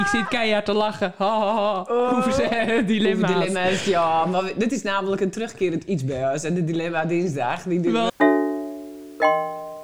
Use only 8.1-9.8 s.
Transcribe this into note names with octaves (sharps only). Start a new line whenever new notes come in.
D4 F#4 A4 C#5 E5
A#4 D#5 G5 C6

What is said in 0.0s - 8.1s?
Ik zit keihard te lachen. Ha, ha, ha. Oh. Over zijn dilemma's. Dilemma's, ja. Maar we- dit is namelijk een terugkerend iets bij ons. En de Dilemma Dinsdag, die doen Wel?